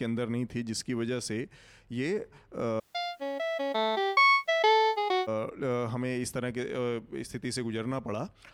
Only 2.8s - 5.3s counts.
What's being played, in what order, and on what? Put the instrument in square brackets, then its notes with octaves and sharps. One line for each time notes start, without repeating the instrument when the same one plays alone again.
[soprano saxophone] F5
C#4
E5
C#4
A3
G4
C#6
E5
A4
G#4
F#4